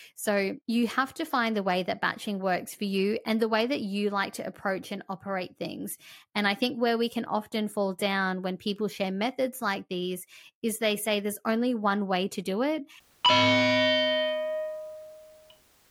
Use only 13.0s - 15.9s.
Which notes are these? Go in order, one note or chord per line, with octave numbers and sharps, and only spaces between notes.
D#5 B5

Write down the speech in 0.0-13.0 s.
So you have to find the way that batching works for you and the way that you like to approach and operate things. And I think where we can often fall down when people share methods like these is they say there's only one way to do it